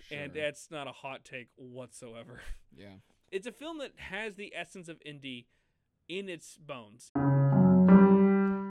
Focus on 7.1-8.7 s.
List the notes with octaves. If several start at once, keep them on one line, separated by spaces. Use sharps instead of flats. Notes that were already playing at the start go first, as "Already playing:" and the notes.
C#3
F#2
G3